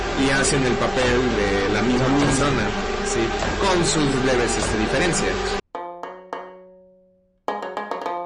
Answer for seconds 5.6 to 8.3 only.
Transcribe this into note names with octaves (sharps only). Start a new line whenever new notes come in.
F3
F#3
F#3
G#3
F#3
G#3
F#3
F#3
F3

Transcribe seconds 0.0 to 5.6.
y hacen el papel de la misma persona, ¿sí? Con sus leves este, diferencias.